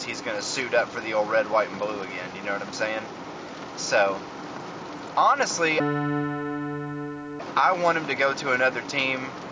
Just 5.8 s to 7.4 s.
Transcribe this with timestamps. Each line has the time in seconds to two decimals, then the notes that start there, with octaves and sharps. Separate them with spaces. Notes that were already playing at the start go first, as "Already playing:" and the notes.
Already playing: D3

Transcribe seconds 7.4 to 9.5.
I want him to go to another team